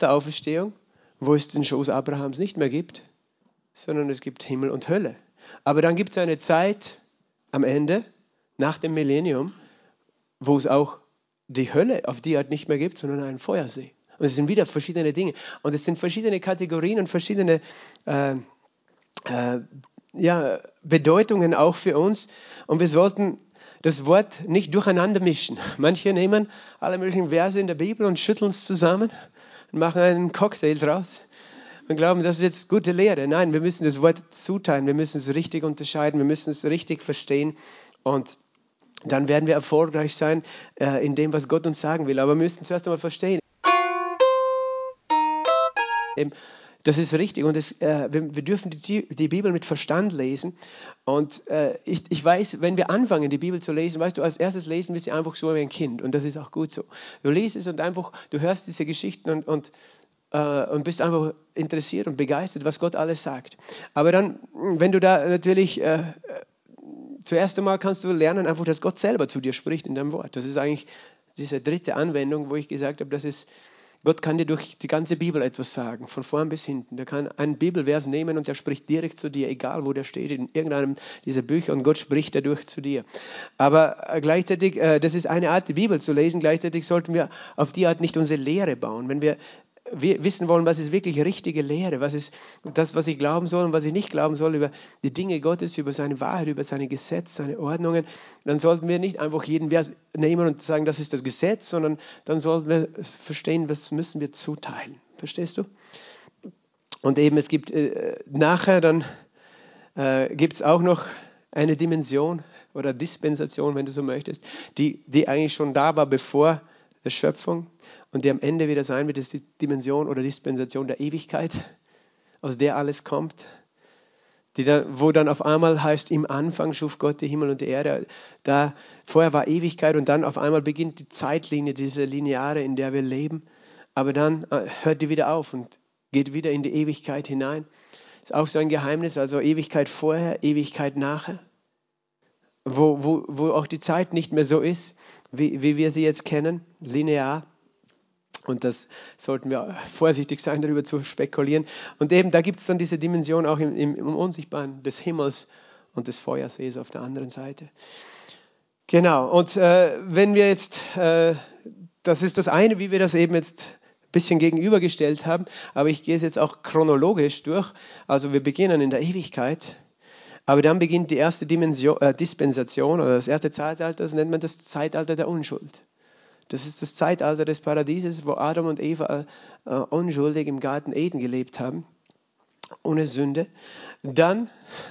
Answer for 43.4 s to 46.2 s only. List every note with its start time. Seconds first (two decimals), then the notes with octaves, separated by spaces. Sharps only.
43.64 F4 F#4 C#6 F#6
44.20 C5
45.10 D#4
45.45 C5 E5
45.77 A#4 G#5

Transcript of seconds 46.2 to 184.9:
eben, das ist richtig und das, äh, wir, wir, dürfen die, die, Bibel mit Verstand lesen. Und äh, ich, ich weiß, wenn wir anfangen, die Bibel zu lesen, weißt du, als erstes lesen wir sie einfach so wie ein Kind und das ist auch gut so. Du liest es und einfach, du hörst diese Geschichten und, und äh, und bist einfach interessiert und begeistert, was Gott alles sagt. Aber dann, wenn du da natürlich äh, zuerst einmal kannst du lernen, einfach, dass Gott selber zu dir spricht in deinem Wort. Das ist eigentlich diese dritte Anwendung, wo ich gesagt habe, das ist Gott kann dir durch die ganze Bibel etwas sagen, von vorn bis hinten. Der kann einen Bibelvers nehmen und der spricht direkt zu dir, egal wo der steht, in irgendeinem dieser Bücher und Gott spricht dadurch zu dir. Aber äh, gleichzeitig, das ist eine Art, die Bibel zu lesen, gleichzeitig sollten wir auf die Art nicht unsere Lehre bauen. Wenn wir wissen wollen, was ist wirklich richtige Lehre, was ist das, was ich glauben soll und was ich nicht glauben soll über die Dinge Gottes, über seine Wahrheit, über seine Gesetze, seine Ordnungen, dann sollten wir nicht einfach jeden Vers nehmen und sagen, das ist das Gesetz, sondern dann sollten wir verstehen, was müssen wir zuteilen. Verstehst du? Und eben, es gibt äh, nachher dann äh, gibt es auch noch eine Dimension oder Dispensation, wenn du so möchtest, die, die eigentlich schon da war, bevor der Schöpfung und die am Ende wieder sein wird, ist die Dimension oder Dispensation der Ewigkeit, aus der alles kommt. Die da, wo dann auf einmal heißt, im Anfang schuf Gott die Himmel und die Erde. Da, vorher war Ewigkeit und dann auf einmal beginnt die Zeitlinie, diese Lineare, in der wir leben. Aber dann äh, hört die wieder auf und geht wieder in die Ewigkeit hinein. Ist auch so ein Geheimnis, also Ewigkeit vorher, Ewigkeit nachher. Wo, wo, wo auch die Zeit nicht mehr so ist, wie, wie wir sie jetzt kennen, linear. Und das sollten wir vorsichtig sein, darüber zu spekulieren. Und eben, da gibt es dann diese Dimension auch im, im, Unsichtbaren des Himmels und des Feuersees auf der anderen Seite. Genau, und äh, wenn wir jetzt, äh, das ist das eine, wie wir das eben jetzt ein bisschen gegenübergestellt haben, aber ich gehe es jetzt auch chronologisch durch. Also wir beginnen in der Ewigkeit, aber dann beginnt die erste Dimension, äh, Dispensation oder das erste Zeitalter, das nennt man das Zeitalter der Unschuld. Das ist das Zeitalter des Paradieses, wo Adam und Eva äh, unschuldig im Garten Eden gelebt haben, ohne Sünde. Dann